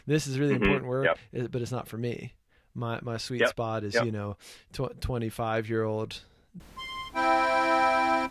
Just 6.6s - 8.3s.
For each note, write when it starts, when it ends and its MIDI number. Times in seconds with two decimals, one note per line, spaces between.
6.78 7.08 84
7.15 8.25 60
7.15 8.25 64
7.15 8.25 79